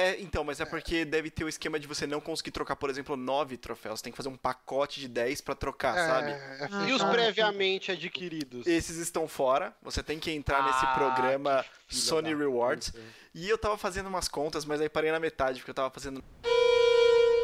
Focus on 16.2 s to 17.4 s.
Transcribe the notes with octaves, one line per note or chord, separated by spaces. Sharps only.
A#4 B4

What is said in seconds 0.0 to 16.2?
É, então, mas é porque deve ter o esquema de você não conseguir trocar, por exemplo, 9 troféus. Tem que fazer um pacote de 10 para trocar, sabe? É, e os fica- previamente adquiridos? Esses estão fora. Você tem que entrar nesse Ah, programa que filha Sony da Rewards. puta. E eu tava fazendo umas contas, mas aí parei na metade, porque eu tava fazendo